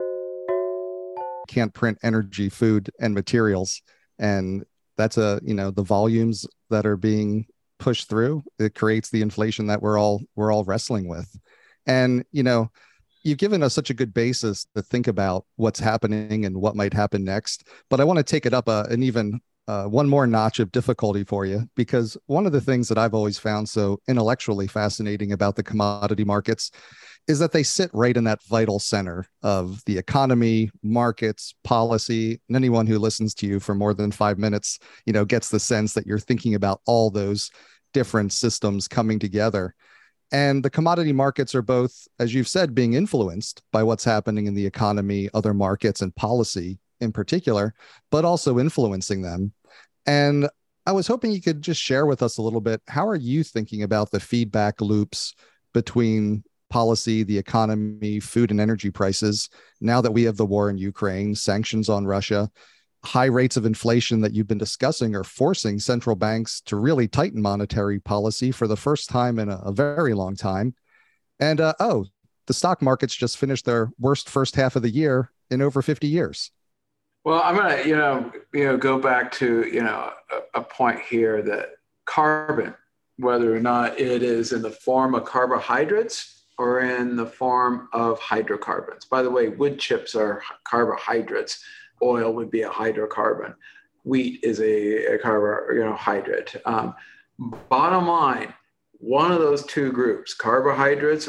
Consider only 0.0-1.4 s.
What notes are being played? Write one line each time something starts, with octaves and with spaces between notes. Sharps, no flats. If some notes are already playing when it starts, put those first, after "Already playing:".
Already playing: F#4 C5 D#5
F#4 C#5 E5
C5 F#5 A5